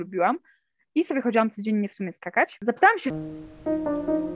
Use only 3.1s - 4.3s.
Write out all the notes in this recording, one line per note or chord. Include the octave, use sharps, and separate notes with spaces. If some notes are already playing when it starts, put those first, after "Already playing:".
Already playing: D#3
F3 D#4
D4
D#4